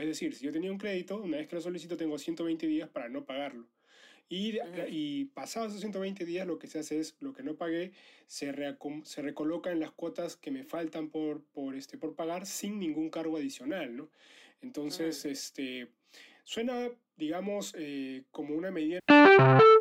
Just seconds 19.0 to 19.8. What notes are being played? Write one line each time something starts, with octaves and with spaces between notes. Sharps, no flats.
D4
G4
C3
A4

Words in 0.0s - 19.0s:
Es decir, si yo tenía un crédito, una vez que lo solicito tengo 120 días para no pagarlo. Y, y pasados esos 120 días lo que se hace es lo que no pagué se, se recoloca en las cuotas que me faltan por, por, este, por pagar sin ningún cargo adicional. ¿no? Entonces, este, suena digamos, eh, como una medida